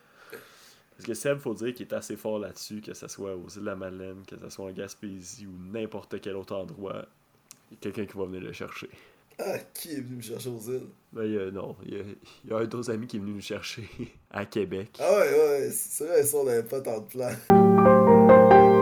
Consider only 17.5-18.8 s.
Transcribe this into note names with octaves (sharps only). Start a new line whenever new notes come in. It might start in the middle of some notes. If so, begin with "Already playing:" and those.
Already playing: A2 F#3 G4 G5
D6
C5 C6
A2 F#3 A#4 A#5
C5 C6
G4 G5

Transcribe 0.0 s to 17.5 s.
Parce que Seb, faut dire qu'il est assez fort là-dessus, que ce soit aux îles de la Madeleine, que ce soit en Gaspésie ou n'importe quel autre endroit. Il y a quelqu'un qui va venir le chercher. Ah, qui est venu me chercher aux îles? Ben, il y a- non, il y a, il y a un d'autres amis qui est venu nous chercher à Québec Ah ouais, ouais, c'est vrai, ça, on n'avait pas tant de plans.